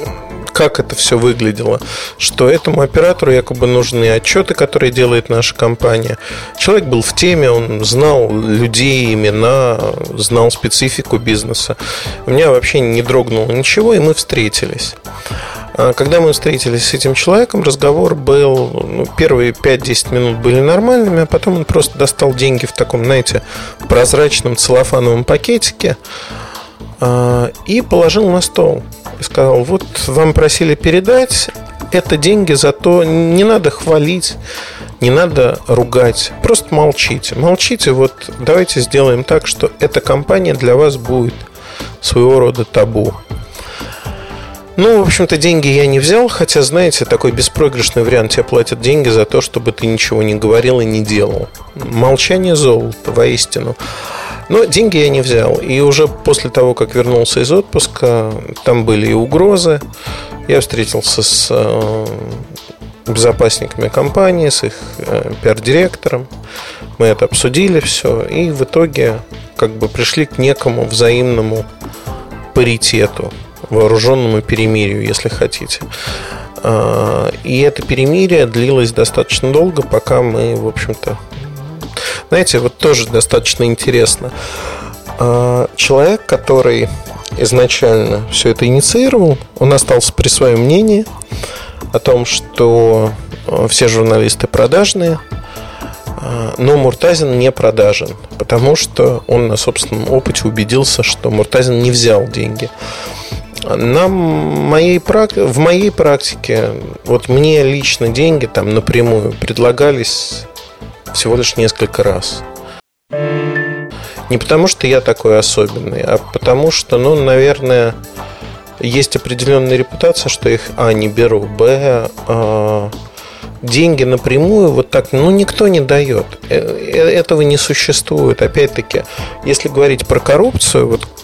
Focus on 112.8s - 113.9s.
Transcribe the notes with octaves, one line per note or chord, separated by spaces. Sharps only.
D3 D#3 F4 D5
A6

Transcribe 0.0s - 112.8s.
как это все выглядело, что этому оператору якобы нужны отчеты, которые делает наша компания. Человек был в теме, он знал людей, имена, знал специфику бизнеса. У меня вообще не дрогнуло ничего, и мы встретились. А когда мы встретились с этим человеком, разговор был, ну, первые 5-10 минут были нормальными, а потом он просто достал деньги в таком, знаете, прозрачном целлофановом пакетике и положил на стол и сказал, вот вам просили передать, это деньги, зато не надо хвалить, не надо ругать, просто молчите. Молчите, вот давайте сделаем так, что эта компания для вас будет своего рода табу. Ну, в общем-то, деньги я не взял, хотя, знаете, такой беспроигрышный вариант. Тебе платят деньги за то, чтобы ты ничего не говорил и не делал. Молчание золото, воистину. Но деньги я не взял. И уже после того, как вернулся из отпуска, там были и угрозы. Я встретился с э, безопасниками компании, с их э, пиар-директором. Мы это обсудили все. И в итоге как бы пришли к некому взаимному паритету, вооруженному перемирию, если хотите. А, и это перемирие длилось достаточно долго, пока мы, в общем-то, знаете, вот тоже достаточно интересно. А, человек, который изначально все это инициировал, он остался при своем мнении о том, что а, все журналисты продажные, а, но Муртазин не продажен, потому что он на собственном опыте убедился, что Муртазин не взял деньги. Нам моей, в моей практике, вот мне лично деньги там напрямую предлагались всего лишь несколько раз.